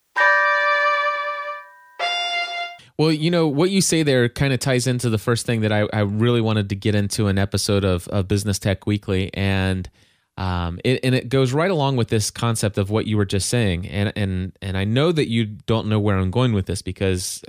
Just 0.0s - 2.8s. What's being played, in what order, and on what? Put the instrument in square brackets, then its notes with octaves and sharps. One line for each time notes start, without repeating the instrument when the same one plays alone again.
[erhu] D5 [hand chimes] B5 G6 A#6
[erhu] F5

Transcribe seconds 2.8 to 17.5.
Well, you know, what you say there kind of ties into the first thing that I, I really wanted to get into an episode of, of Business Tech Weekly. And um, it, and it goes right along with this concept of what you were just saying. And, and, and I know that you don't know where I'm going with this because